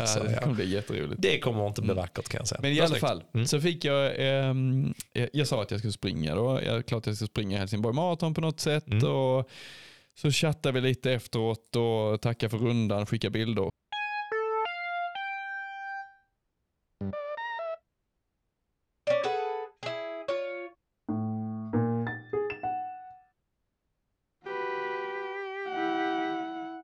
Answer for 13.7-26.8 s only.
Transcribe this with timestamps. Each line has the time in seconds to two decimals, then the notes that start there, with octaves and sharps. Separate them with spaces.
13.92 G#5
14.32 A4
14.65 F5
15.15 G5
17.01 G2
17.13 D5
17.37 A#5
17.59 E5
19.07 C#4 D5
19.23 G#4 A4 B4 F#5
19.83 E4 G#4
20.28 F4 C#5
21.09 A2
21.73 A#2
22.07 A6
22.33 G#4
22.50 E7
22.63 F#5
24.46 F#4 G4 B4
25.69 E4 F#5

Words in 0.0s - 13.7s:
Ja, så, det kommer bli jätteroligt. Det kommer inte bli vackert kan jag säga. Men i alla fall, Mm. så fick jag, ehm, jag, sa att jag skulle springa då. Jag, klart jag ska springa Helsingborg Marathon på något sätt. Mm. Och så chattade vi lite efteråt och tackade för rundan, skickade bilder.